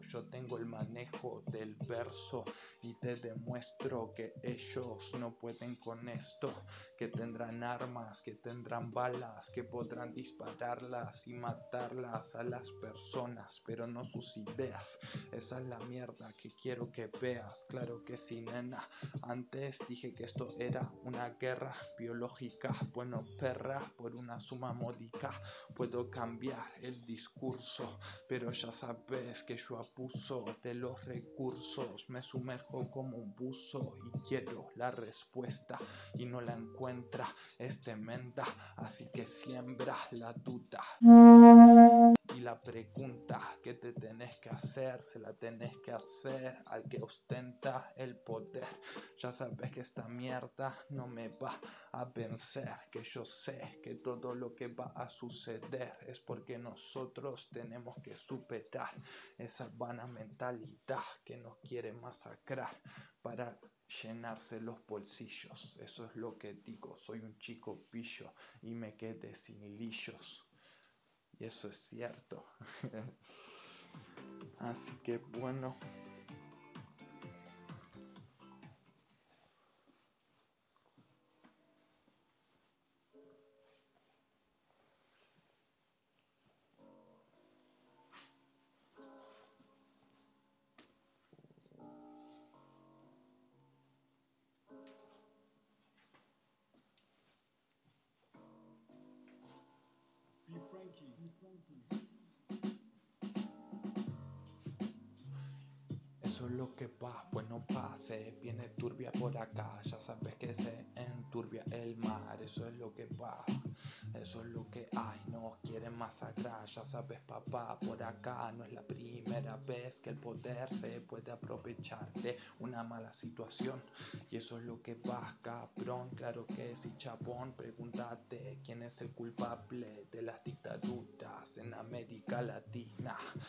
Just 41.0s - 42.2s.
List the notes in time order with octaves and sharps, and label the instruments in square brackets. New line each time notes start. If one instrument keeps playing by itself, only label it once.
[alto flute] A#3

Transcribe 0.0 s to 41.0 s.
Yo tengo el manejo del verso y te demuestro que ellos no pueden con esto, que tendrán armas, que tendrán balas, que podrán dispararlas y matarlas a las personas, pero no sus ideas. Esa es la mierda que quiero que veas. Claro que sí, nena. Antes dije que esto era una guerra biológica. Bueno, perra, por una suma módica puedo cambiar el discurso, pero ya sabes que yo abuso de los recursos. Me sumerjo como un buzo y quiero la respuesta y no la encuentra. Es tremenda, así que siembra la duda